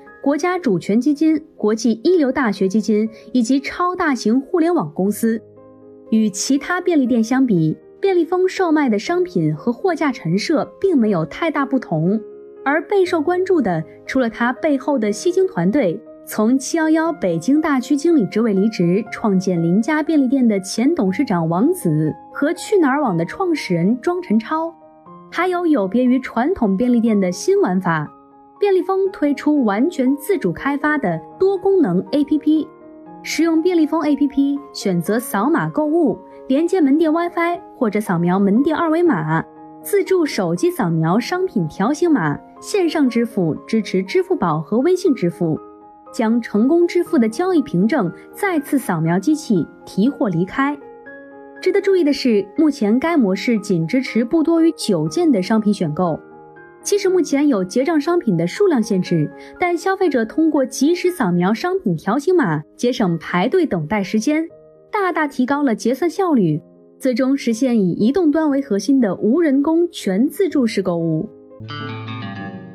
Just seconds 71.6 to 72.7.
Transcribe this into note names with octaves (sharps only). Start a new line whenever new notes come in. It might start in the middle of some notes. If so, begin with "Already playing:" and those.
Already playing: A2
D3
A3 C4
A2
A2 C3
G2
G2 D#3 F#3